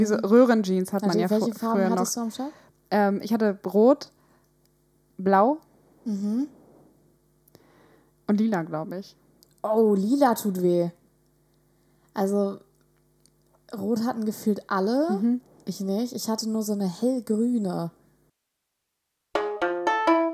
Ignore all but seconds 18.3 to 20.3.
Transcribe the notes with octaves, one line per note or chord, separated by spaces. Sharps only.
G#3
F3
A4
E4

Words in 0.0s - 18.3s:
diese Röhrenjeans hat man Also, ja welche Farben früher noch. hattest du am Start? Ähm, ich hatte rot, blau Mhm. und lila, glaube ich. Oh, lila tut weh. Also, rot hatten gefühlt alle. Mhm. Ich nicht. Ich hatte nur so eine hellgrüne.